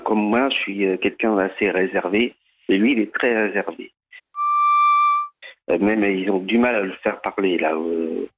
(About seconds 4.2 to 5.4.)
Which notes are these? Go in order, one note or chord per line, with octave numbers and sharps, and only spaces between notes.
D6